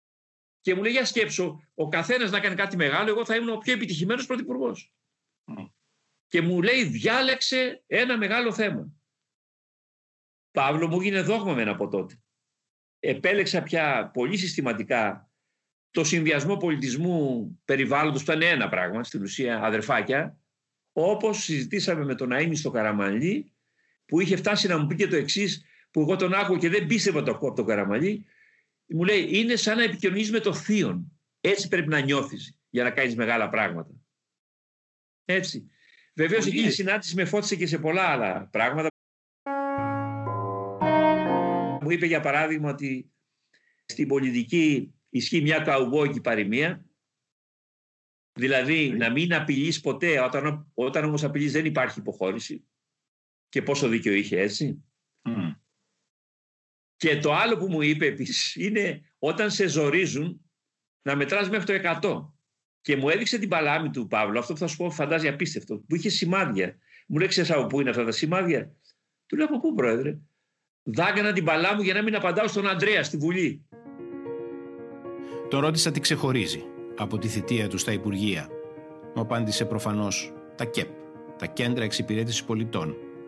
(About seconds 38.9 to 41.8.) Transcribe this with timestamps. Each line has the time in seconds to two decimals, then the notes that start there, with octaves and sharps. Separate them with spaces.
39.46 C#4
39.78 A2
40.26 G2 F#4
40.81 C3 F#3 D#4 F#4 E5 A#5
41.26 F3 A#3 C#4 D#4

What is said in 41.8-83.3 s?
Μου είπε για παράδειγμα ότι στην πολιτική ισχύει μια καουμπόικη παροιμία. Δηλαδή να μην απειλείς ποτέ, όταν, όταν όμως απειλείς δεν υπάρχει υποχώρηση και πόσο δίκιο είχε έτσι. Και το άλλο που μου είπε επίσης είναι όταν σε ζορίζουν να μετράς μέχρι το 100. Και μου έδειξε την παλάμη του Παύλου, αυτό που θα σου πω φαντάζει απίστευτο, που είχε σημάδια. Μου λέει, ξέρεις από πού είναι αυτά τα σημάδια; Του λέω, από πού πρόεδρε; Δάγκανα την παλάμη για να μην απαντάω στον Αντρέα στη Βουλή. Το ρώτησα τι ξεχωρίζει από τη θητεία του στα Υπουργεία. Μου απάντησε προφανώς τα ΚΕΠ, τα Κέντρα Εξυπηρέτησης Πολιτών,